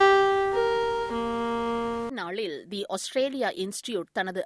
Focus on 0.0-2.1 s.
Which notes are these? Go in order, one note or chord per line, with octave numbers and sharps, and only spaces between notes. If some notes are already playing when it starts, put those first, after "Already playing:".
Already playing: G4
A#4
A#3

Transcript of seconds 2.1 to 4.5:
நாளில் தி ஆஸ்திரேலியா இன்ஸ்டிடியூட் தனது